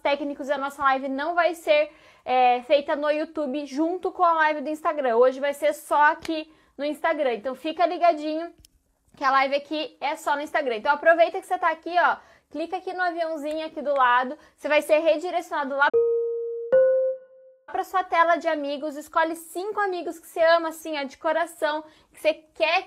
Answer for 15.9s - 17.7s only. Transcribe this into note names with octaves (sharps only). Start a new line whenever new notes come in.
A#4
C5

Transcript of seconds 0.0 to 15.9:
técnicos e a nossa live não vai ser é, feita no YouTube junto com a live do Instagram. Hoje vai ser só aqui no Instagram. Então fica ligadinho que a live aqui é só no Instagram. Então aproveita que você tá aqui, ó. Clica aqui no aviãozinho aqui do lado, você vai ser redirecionado lá